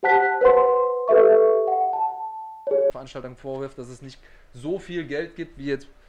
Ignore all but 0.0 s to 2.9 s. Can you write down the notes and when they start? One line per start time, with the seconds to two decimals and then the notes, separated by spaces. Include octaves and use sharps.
0.03 G4 C5 F#5 A5 F#6 B6
0.41 B4 C5 F#5 C6
1.08 G4 A4 B4 E5 C#6
1.67 F#5
1.93 A5
2.67 G#4 C#5